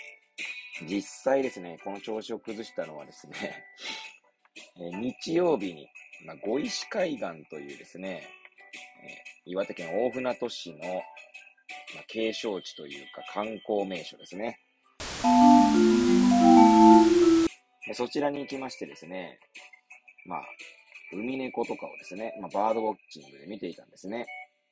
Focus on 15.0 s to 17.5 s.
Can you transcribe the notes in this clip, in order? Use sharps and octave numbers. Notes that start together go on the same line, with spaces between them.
B3 F5 A5
D4
A3
F4
B3
G3
B3
F5
E4 G5
A3 F5 A5
E4
F4
F4
E4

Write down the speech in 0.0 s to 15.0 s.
実際ですね、この調子を崩したのはですね、え日曜日に、まあ、小石海岸というですね、え岩手県大船渡市の、まあ、景勝地というか観光名所ですね。